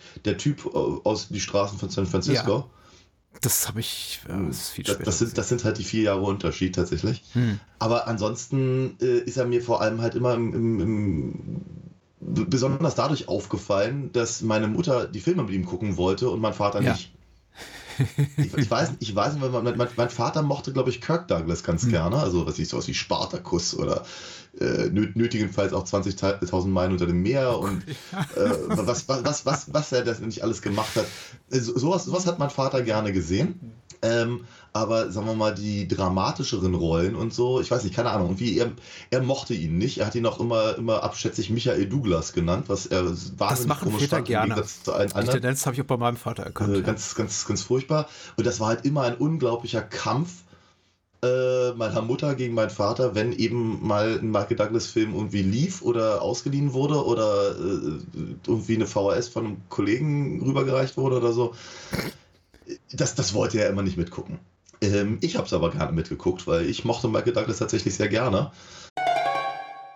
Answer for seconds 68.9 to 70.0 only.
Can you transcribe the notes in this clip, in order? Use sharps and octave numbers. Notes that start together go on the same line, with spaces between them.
F#5
F5
G5
C#5
G5